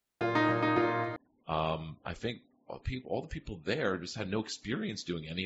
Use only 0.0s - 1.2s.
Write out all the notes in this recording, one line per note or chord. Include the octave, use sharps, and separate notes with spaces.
A#2 F4
D#4
A#2
D#4
A#2 F4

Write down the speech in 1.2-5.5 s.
Um, I think all, people, all the people there just had no experience doing any